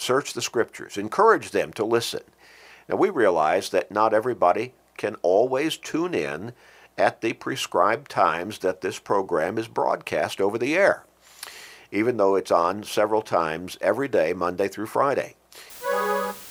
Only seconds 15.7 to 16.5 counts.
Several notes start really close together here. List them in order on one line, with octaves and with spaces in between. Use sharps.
B4 C#5 G3 G#4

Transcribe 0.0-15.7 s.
Search the Scriptures. Encourage them to listen. Now, we realize that not everybody can always tune in at the prescribed times that this program is broadcast over the air, even though it's on several times every day, Monday through Friday.